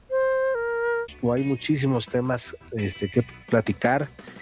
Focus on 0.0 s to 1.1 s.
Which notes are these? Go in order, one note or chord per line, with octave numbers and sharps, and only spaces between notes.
C5
A#4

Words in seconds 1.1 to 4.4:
hay muchísimos temas este, que platicar